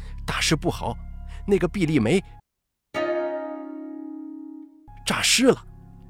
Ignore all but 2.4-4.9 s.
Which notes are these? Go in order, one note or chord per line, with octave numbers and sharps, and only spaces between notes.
C#4 D#4 F4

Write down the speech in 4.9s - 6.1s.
诈尸了